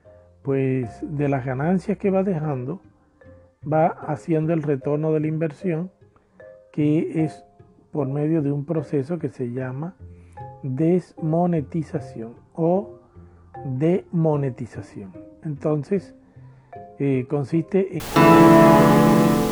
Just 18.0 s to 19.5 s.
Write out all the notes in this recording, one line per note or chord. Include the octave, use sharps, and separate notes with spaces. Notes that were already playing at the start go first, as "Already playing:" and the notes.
F1 D3 E3 G#4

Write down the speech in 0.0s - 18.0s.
pues de las ganancias que va dejando, va haciendo el retorno de la inversión, que es por medio de un proceso que se llama desmonetización o demonetización. Entonces, eh, consiste